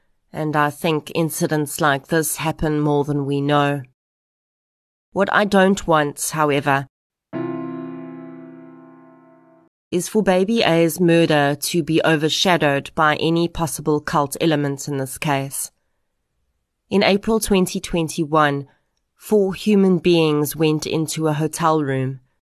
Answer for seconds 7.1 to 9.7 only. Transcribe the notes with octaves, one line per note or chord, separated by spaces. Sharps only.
C3 E3 F4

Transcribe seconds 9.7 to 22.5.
is for baby A's murder to be overshadowed by any possible cult elements in this case. In April 2021, four human beings went into a hotel room